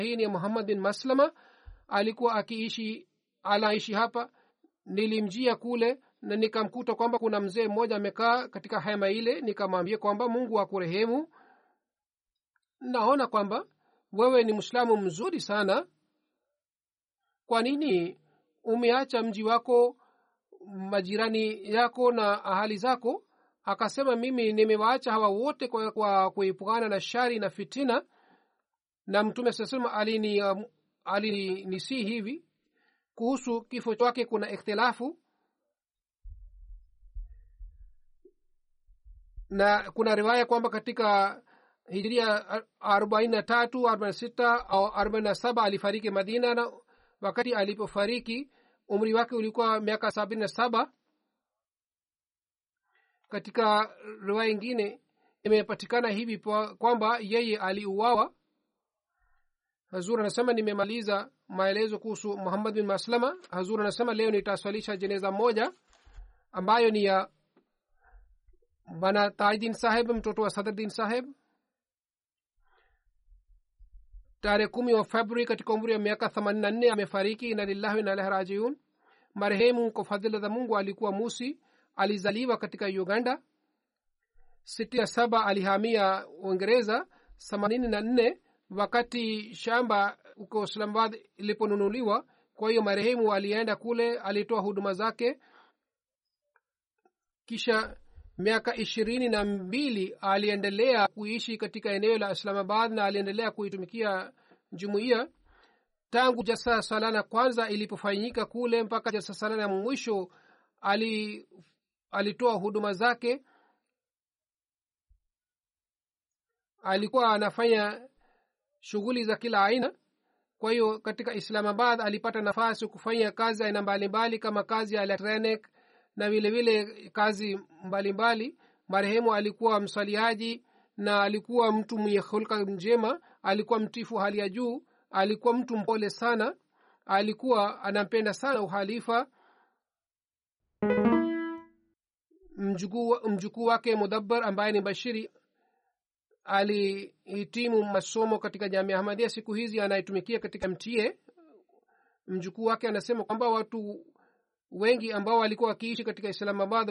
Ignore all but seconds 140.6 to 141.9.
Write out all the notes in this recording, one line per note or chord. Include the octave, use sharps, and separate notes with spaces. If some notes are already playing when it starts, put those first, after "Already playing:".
G#3
B4
G#3
A#3
E4